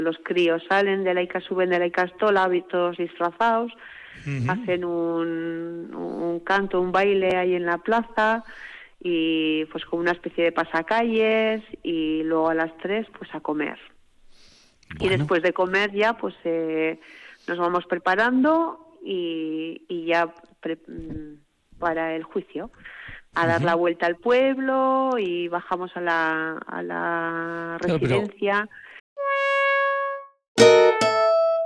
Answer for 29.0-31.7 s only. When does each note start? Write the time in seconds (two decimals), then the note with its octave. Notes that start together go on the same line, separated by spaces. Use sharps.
29.19 C#5
30.58 F#4 A4 A#4 D#5
31.01 E5